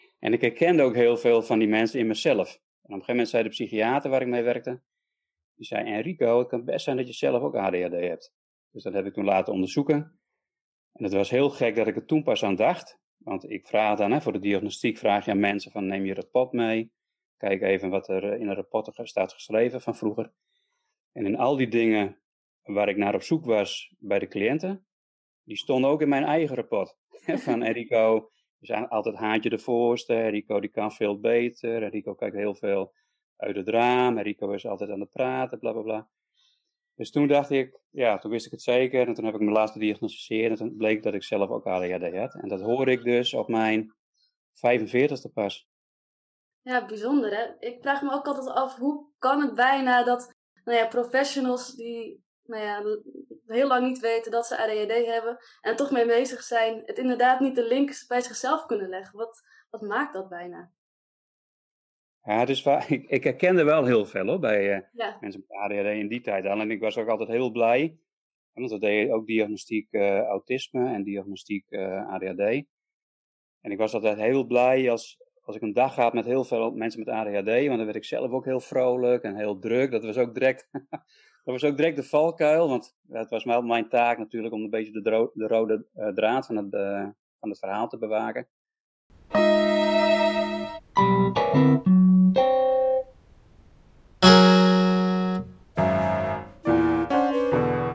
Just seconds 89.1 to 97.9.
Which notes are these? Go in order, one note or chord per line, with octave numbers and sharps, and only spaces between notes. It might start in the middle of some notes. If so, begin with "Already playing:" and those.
G#3 D#4 F4 D#5 E5
B1 E2 G3 B5
A#4 B4 C#5 D5 E5 G#5
D3 B3 C4 E4 A#4 B4
F#3
C5 C#5 G5
F#3 F#4 G#4 A#4
G#1 F#2 E5
E2 A#2 E4 D5
C#4 D4 C5 F#5
B4
E2 B2 D3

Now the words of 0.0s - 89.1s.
en ik herkende ook heel veel van die mensen in mezelf. En op een gegeven moment zei de psychiater waar ik mee werkte, die zei, Enrico, het kan best zijn dat je zelf ook ADHD hebt. Dus dat heb ik toen laten onderzoeken. En het was heel gek dat ik er toen pas aan dacht. Want ik vraag dan, hè, voor de diagnostiek vraag je aan mensen van, neem je rapport mee. Kijk even wat er in een rapport staat geschreven van vroeger. En in al die dingen waar ik naar op zoek was bij de cliënten, die stonden ook in mijn eigen rapport. van Enrico, is altijd haantje de voorste, Enrico die kan veel beter, Enrico kijkt heel veel uit het raam, Enrico is altijd aan het praten, bla bla bla. Dus toen dacht ik, ja, toen wist ik het zeker. En toen heb ik me laatst gediagnosticeerd. En toen bleek dat ik zelf ook ADHD had. En dat hoorde ik dus op mijn 45ste pas. Ja, bijzonder hè. Ik vraag me ook altijd af, hoe kan het bijna dat nou ja, professionals die nou ja, heel lang niet weten dat ze ADHD hebben en toch mee bezig zijn, het inderdaad niet de link bij zichzelf kunnen leggen. Wat, wat maakt dat bijna? Ja, dus waar, ik, ik herkende wel heel veel hoor, bij uh, mensen met ADHD in die tijd al. En ik was ook altijd heel blij, want we deden ook diagnostiek uh, autisme en diagnostiek uh, ADHD. En ik was altijd heel blij als, als ik een dag had met heel veel mensen met ADHD, want dan werd ik zelf ook heel vrolijk en heel druk. Dat was ook direct Dat was ook direct de valkuil, want het was wel mijn taak natuurlijk om een beetje de, de rode uh, draad van het, uh, van het verhaal te bewaken.